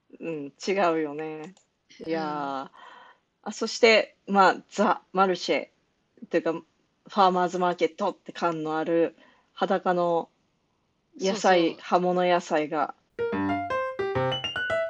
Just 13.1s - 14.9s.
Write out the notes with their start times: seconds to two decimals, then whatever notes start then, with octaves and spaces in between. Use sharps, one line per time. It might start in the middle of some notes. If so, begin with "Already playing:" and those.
13.19 A#4
13.32 G2
13.49 F5
13.70 C5
13.99 G4
14.15 C3
14.32 F#7
14.44 F7
14.56 F#6
14.70 E5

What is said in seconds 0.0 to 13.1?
うん、違うよね。いやー、あ、そして、まあ、ザ・マルシェというか、ファーマーズマーケットって感のある裸の野菜、そうそう葉物野菜が